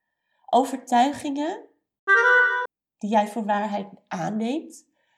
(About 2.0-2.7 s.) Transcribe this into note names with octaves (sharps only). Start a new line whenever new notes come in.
G4
A#4
B4